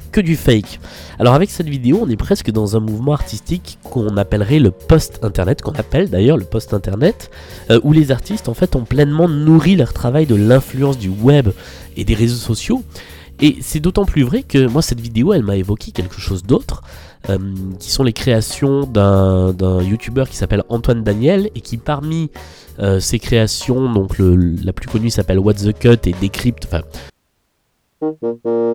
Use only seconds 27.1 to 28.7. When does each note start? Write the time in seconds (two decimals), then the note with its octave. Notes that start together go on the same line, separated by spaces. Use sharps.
28.02 D#3
28.23 A#2
28.45 A#2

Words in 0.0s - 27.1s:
que du fake. Alors avec cette vidéo, on est presque dans un mouvement artistique qu'on appellerait le post-internet, qu'on appelle d'ailleurs le post-internet, où les artistes en fait ont pleinement nourri leur travail de l'influence du web et des réseaux sociaux. Et c'est d'autant plus vrai que moi cette vidéo elle m'a évoqué quelque chose d'autre. Euh, qui sont les créations d'un youtubeur qui s'appelle Antoine Daniel et qui parmi euh, ses créations, donc la plus connue s'appelle What the Cut et décrypte, enfin